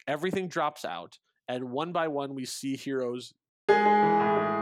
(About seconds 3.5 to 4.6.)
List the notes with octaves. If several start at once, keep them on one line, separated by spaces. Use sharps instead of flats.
G#3 G#4
G#3
E3
A2
G#3